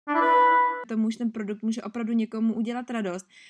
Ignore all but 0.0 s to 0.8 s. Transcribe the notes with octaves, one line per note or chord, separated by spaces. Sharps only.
D4
E4
B4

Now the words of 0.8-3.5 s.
tomu, že ten produkt může opravdu někomu udělat radost,